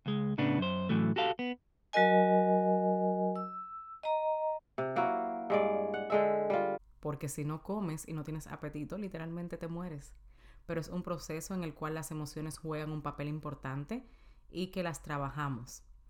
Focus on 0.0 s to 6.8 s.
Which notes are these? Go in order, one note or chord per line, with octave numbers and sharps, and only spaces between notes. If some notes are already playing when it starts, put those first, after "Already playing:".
C#2 G#3
A2 C#3 B3 D4
F#2 C5
A2 E3 F#3 A3
F#4 G4 A4 F5
B3
F#3 F#4 A#4 D#5 G#5
E6
D#5 A#5
C3
F#3 A#3 E4 F#4
G2 G#3 D5
F#5
D3 G#3 E5
G3 F4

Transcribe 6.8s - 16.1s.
Porque si no comes y no tienes apetito, literalmente te mueres. Pero es un proceso en el cual las emociones juegan un papel importante y que las trabajamos